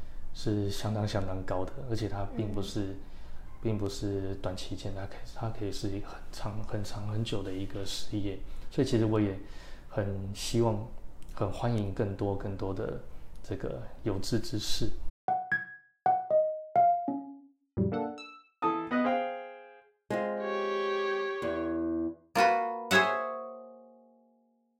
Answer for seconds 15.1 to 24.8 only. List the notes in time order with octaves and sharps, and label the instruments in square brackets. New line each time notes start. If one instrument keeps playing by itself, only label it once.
[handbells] F#5
G#6
F#5
D#5
F5
C#4
[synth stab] F2 A2 C#3 F#3 G3
A#3 D4 A4 F#5
E6
[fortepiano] E3 A4 A5 D#6
B3 D#5 F#6
G#4 C5 F5 G5
[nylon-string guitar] G#3 C4 F4
[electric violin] G4 C#5
[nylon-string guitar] E2
[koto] A#3 F4 F#4 B4
G#4 C5 C#5 E5 F#5